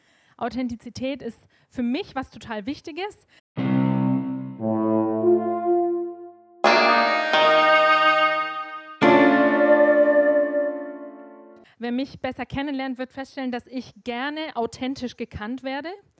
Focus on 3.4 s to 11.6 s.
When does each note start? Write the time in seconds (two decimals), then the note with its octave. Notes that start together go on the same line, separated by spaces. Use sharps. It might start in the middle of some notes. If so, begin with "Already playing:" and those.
3.57 C3 G3 C4
4.60 A2
5.22 F4
6.64 A#3 D4 G#4
6.88 D#4
7.33 D#3
9.03 A3 C#4 D4 F4 D5